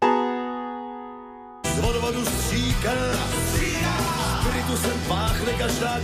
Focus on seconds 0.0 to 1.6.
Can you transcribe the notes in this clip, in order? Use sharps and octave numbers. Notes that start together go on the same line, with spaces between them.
B3 F#4 G#4 A5 A#5